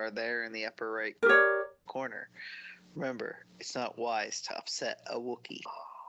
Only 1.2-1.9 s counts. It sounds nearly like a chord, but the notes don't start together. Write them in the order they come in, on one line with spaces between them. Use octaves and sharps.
A#4 G4 C#5 D5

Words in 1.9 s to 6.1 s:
corner. Remember, it's not wise to upset a Wookiee.